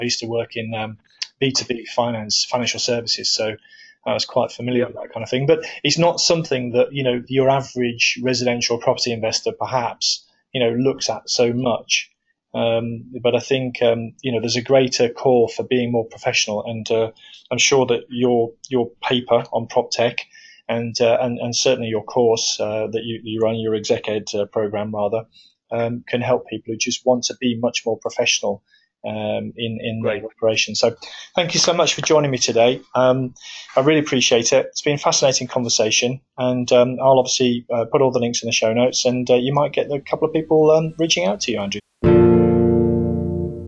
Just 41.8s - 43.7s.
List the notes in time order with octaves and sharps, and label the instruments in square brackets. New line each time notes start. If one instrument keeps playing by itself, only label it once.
[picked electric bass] F2 D3 F3 [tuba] A#2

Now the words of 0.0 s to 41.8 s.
I used to work in um, B2B finance, financial services, so I was quite familiar with that kind of thing. But it's not something that you know your average residential property investor perhaps you know looks at so much. Um, but I think um, you know there's a greater call for being more professional, and uh, I'm sure that your your paper on prop tech and uh, and, and certainly your course uh, that you, you run your exec ed uh, program rather um, can help people who just want to be much more professional um, in in the operation. So, thank you so much for joining me today. Um, I really appreciate it. It's been a fascinating conversation, and um, I'll obviously uh, put all the links in the show notes, and uh, you might get a couple of people um, reaching out to you, Andrew.